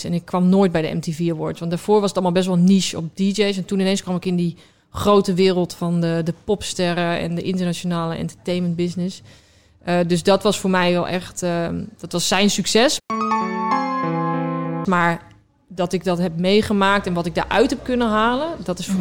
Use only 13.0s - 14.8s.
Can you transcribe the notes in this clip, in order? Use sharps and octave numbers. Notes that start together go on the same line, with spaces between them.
A3 C#6
D#6
A5 C#6
F#3
C4 G#5 C6
E3
C4
E3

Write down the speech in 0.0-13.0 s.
En ik kwam nooit bij de MTV Awards. Want daarvoor was het allemaal best wel niche op DJ's. En toen ineens kwam ik in die grote wereld van de, de popsterren en de internationale entertainment business. Eh, dus dat was voor mij wel echt. eh, dat was zijn succes.